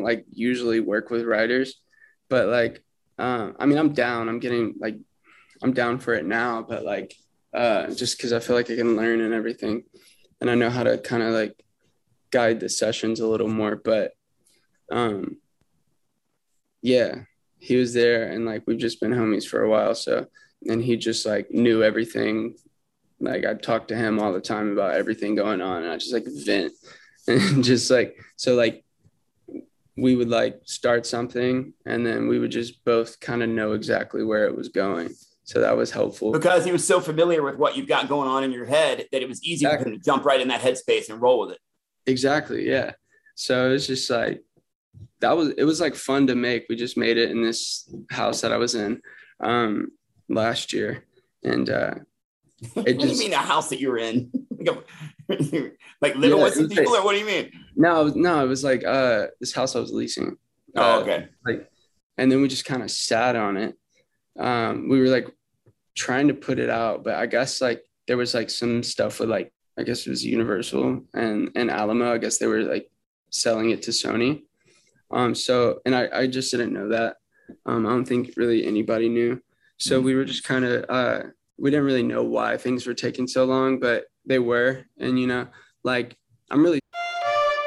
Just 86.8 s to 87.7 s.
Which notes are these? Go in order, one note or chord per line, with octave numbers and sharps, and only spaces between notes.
F5
D5